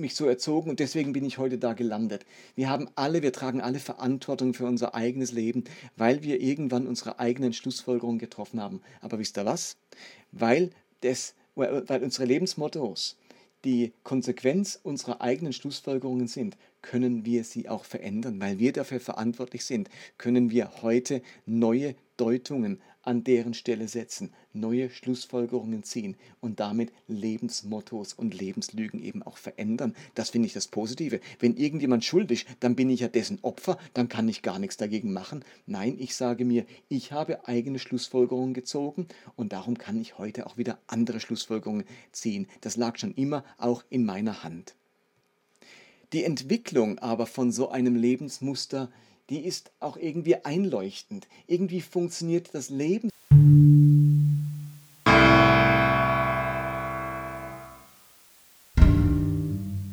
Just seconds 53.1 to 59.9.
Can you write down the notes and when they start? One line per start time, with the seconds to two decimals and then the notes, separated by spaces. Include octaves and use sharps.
53.31 D3
55.06 C2 A2
58.77 G2 D#3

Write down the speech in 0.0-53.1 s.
mich so erzogen und deswegen bin ich heute da gelandet. Wir haben alle, wir tragen alle Verantwortung für unser eigenes Leben, weil wir irgendwann unsere eigenen Schlussfolgerungen getroffen haben. Aber wisst ihr was? Weil, das, weil unsere Lebensmottos die Konsequenz unserer eigenen Schlussfolgerungen sind, können wir sie auch verändern, weil wir dafür verantwortlich sind, können wir heute neue Deutungen an deren Stelle setzen, neue Schlussfolgerungen ziehen und damit Lebensmottos und Lebenslügen eben auch verändern. Das finde ich das Positive. Wenn irgendjemand schuld ist, dann bin ich ja dessen Opfer, dann kann ich gar nichts dagegen machen. Nein, ich sage mir, ich habe eigene Schlussfolgerungen gezogen und darum kann ich heute auch wieder andere Schlussfolgerungen ziehen. Das lag schon immer auch in meiner Hand. Die Entwicklung aber von so einem Lebensmuster die ist auch irgendwie einleuchtend. Irgendwie funktioniert das Leben